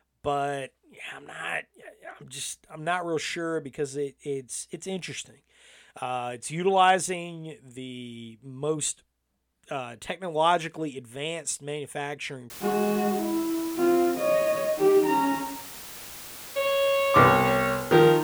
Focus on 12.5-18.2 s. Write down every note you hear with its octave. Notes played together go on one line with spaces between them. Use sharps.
G#3 F#4
E4
C4 F4
C#5 D#5
D#4 G4
C#4 A#5
C#5
C2 B3 D6
D#3 F3 A#4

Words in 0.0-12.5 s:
but yeah, I'm not. I'm just. I'm not real sure because it, it's it's interesting. Uh, it's utilizing the most uh, technologically advanced manufacturing